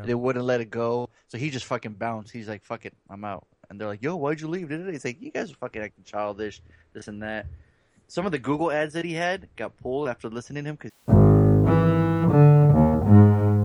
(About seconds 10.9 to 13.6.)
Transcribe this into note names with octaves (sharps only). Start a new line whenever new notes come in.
G#1
E3
D3
D#2
G#2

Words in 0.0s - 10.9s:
yeah. They wouldn't let it go, so he just fucking bounced. He's like, "Fuck it, I'm out." And they're like, "Yo, why'd you leave?" He's like, "You guys are fucking acting childish, this and that." Some of the Google ads that he had got pulled after listening to him because